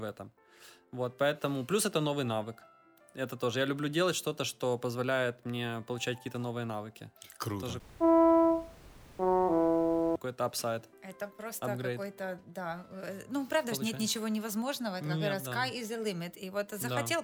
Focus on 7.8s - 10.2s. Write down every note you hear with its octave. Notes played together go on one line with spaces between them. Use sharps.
E4
F#3
E3